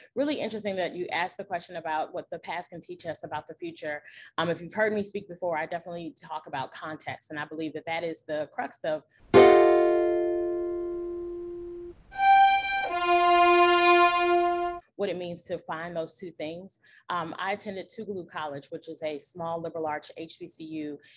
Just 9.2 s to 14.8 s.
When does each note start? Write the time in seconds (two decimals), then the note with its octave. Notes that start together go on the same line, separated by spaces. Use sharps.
9.34 F4 G4 A4 A#4 D#5 F#5
12.19 G5
12.89 F4